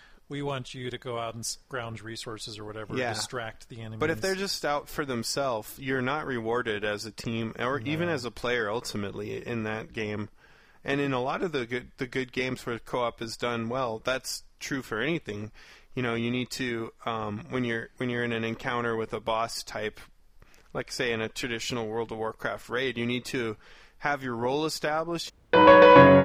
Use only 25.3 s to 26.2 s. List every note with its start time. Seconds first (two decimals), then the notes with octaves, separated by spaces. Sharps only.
25.53 G#2 F#3 B4
25.67 C#5
25.82 B4
25.96 F#2 C#3 F#3 C#5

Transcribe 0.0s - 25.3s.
We want you to go out and scrounge resources or whatever, Yeah. distract the enemy. But if they're just out for themselves, you're not rewarded as a team or even as a player ultimately in that game. And in a lot of the good the good games where co-op is done well, that's true for anything. You know, you need to um, when you're when you're in an encounter with a boss type like say in a traditional World of Warcraft raid, you need to have your role established.